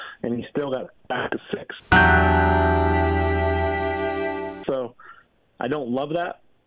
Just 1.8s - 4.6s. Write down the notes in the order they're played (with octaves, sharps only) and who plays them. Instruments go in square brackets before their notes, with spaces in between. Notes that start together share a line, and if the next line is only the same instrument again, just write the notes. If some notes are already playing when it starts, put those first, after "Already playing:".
[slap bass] E2 [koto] F#3 [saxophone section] D4 E4 G4 [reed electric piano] F#6 G6